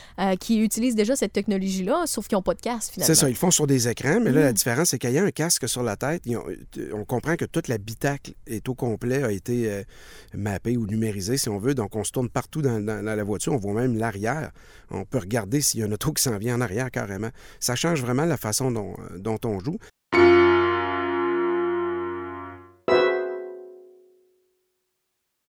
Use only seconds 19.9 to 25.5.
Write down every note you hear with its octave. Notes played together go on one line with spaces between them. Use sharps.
F#2 F4 C#7
F#4 G#4 B4 C5 E5 E6